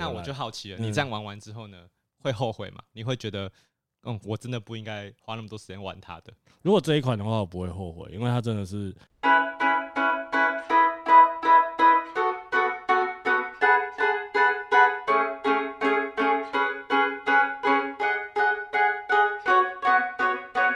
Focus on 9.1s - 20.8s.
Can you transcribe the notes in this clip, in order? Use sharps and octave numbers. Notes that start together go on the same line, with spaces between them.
C#4 E4 B4
C#4 E4 B4
C#4 E4 B4
C#4 E4 B4
E4 B4 D#5
E4 B4 D#5
E4 B4 D#5
E4 B4 D#5
B3 F#4 A4
B3 F#4 A4
B3 F#4 A4
B3 F#4 A4
G#4 B4 F#5 A5
G#4 B4 F#5 A5
G#4 B4 F#5 A5
G#4 B4 F#5 A5
A3 C#4 G#4
A3 C#4 G#4
A3 C#4 G#4
A3 C#4 G#4
C#4 G#4 B4
C#4 G#4 B4
C#4 G#4 B4
C#4 G#4 B4
G#4 D#5 F#5
G#4 D#5 F#5
G#4 D#5 F#5
G#4 D#5 F#5
B3 F#4 C#5
B3 F#4 C#5
B3 F#4 C#5
B3 F#4 C#5